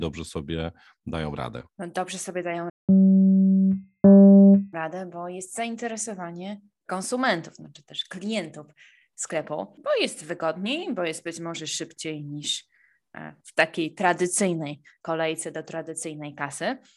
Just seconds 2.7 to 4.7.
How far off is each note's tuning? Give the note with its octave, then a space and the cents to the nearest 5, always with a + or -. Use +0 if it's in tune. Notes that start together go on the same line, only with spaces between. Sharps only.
G3 -40
G3 +10